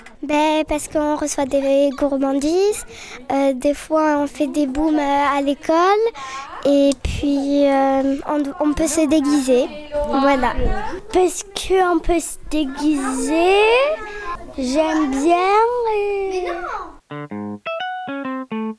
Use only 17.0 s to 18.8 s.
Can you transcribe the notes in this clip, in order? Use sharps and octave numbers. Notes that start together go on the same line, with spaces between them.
D3
G#2
E5
F#5
C#4
C4
A3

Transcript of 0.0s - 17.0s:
Ben, parce qu'on reçoit des gourmandises, euh, des fois on fait des booms euh, à l'école et puis euh, on, on peut se déguiser. Voilà. Parce qu'on peut se déguiser, j'aime bien. et-